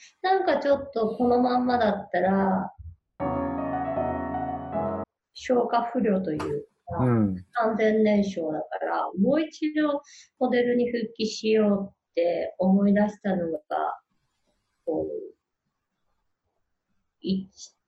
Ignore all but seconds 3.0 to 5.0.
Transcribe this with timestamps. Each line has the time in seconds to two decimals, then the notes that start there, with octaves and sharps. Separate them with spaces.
3.20 E2 C#3 F#3 C#5
3.58 D#5
3.73 F#5
3.85 E5
3.96 E2 C#3 F#3 D#5
4.34 F#5
4.72 F#2 E3 G#3 E5